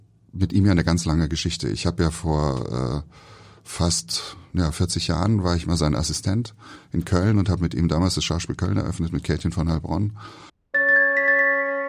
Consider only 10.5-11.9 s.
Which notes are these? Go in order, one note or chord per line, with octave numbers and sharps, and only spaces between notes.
C#4 A6
A6
G#6
B6
A6
B6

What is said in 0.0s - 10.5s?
mit ihm ja eine ganz lange Geschichte. Ich habe ja vor äh, fast ja, 40 Jahren war ich mal sein Assistent in Köln und habe mit ihm damals das Schauspiel Köln eröffnet mit Kätchen von Heilbronn.